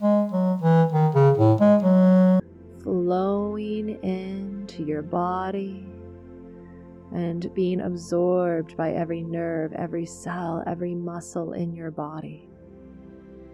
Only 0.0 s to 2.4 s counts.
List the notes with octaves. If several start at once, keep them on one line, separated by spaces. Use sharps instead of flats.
G#3
F#3
E3
D#3
C#3
A2
G#3
F#3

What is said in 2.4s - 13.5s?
flowing into your body and being absorbed by every nerve, every cell, every muscle in your body.